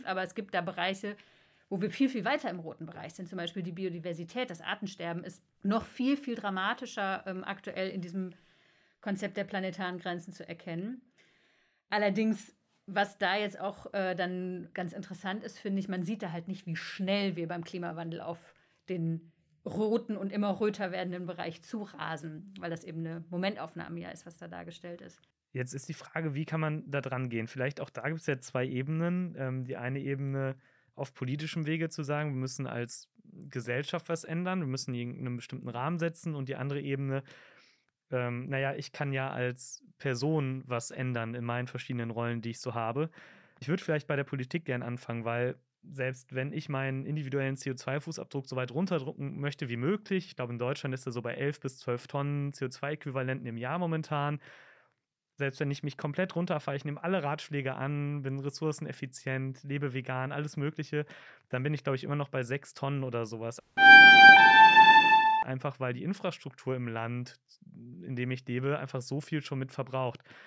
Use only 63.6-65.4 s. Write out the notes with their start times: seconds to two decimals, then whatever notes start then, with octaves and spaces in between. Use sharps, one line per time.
63.80 G5
64.40 A5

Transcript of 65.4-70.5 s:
Einfach weil die Infrastruktur im Land, in dem ich lebe, einfach so viel schon mit verbraucht.